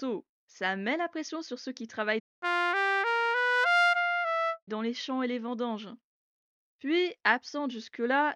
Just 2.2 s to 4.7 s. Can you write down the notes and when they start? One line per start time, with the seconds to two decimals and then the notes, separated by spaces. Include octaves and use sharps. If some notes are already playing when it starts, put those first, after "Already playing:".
2.44 F4
2.74 G4
3.04 A#4
3.34 B4
3.65 F5
3.95 F5
4.25 E5